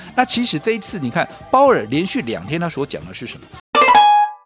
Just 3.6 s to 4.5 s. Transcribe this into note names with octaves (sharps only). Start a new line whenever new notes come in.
D5
C5
B5
G#5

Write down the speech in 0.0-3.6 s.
那其实这一次你看鲍尔连续两天他所讲的是什么？